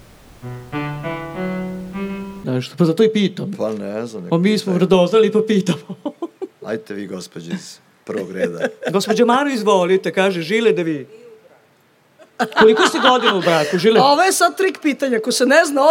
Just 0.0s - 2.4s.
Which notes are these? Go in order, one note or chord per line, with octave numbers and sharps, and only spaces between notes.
B2
D3
E3
F#3
G3